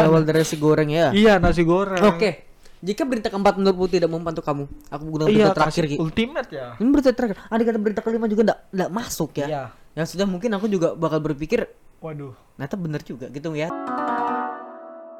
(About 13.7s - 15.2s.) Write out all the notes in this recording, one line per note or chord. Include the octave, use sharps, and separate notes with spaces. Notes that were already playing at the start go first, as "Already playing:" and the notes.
Already playing: C#4 E4 F#4
B3
D4
A#3
A#3
B3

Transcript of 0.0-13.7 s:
Berawal dari nasi goreng ya. iya nasi goreng Oke. Jika berita keempat menurutmu tidak membantu kamu, aku gunakan iya berita terakhir Ki. ultimate ya Ini berita terakhir. Ada kata berita kelima juga enggak enggak masuk ya. Iya. Ya sudah mungkin aku juga bakal berpikir waduh ternyata benar juga gitu ya.